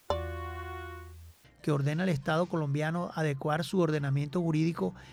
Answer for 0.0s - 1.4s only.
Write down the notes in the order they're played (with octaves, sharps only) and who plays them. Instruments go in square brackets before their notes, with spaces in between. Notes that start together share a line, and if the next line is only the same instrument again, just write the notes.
[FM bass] E2 [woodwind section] F4 F#4 [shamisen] D5